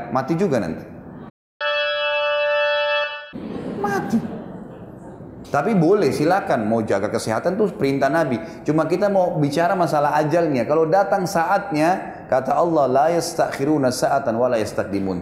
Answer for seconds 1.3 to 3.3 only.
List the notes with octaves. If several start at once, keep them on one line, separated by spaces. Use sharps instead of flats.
D5 A5 E6 F#6 G#6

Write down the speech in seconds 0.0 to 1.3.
Mati juga nanti.